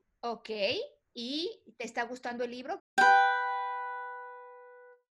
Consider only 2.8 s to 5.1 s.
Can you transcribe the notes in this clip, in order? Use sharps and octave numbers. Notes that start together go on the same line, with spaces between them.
B4 G5